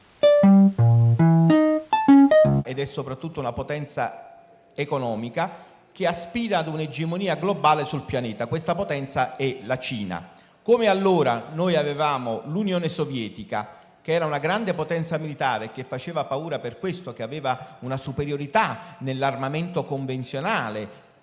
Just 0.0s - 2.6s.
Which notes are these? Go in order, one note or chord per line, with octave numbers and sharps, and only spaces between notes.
D5
G3
A#2
E3
D#4
A5
C#4
D#5
C#2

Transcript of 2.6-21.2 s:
ed è soprattutto una potenza economica che aspira ad un'egemonia globale sul pianeta. Questa potenza è la Cina. Come allora noi avevamo l'Unione Sovietica, che era una grande potenza militare che faceva paura per questo, che aveva una superiorità nell'armamento convenzionale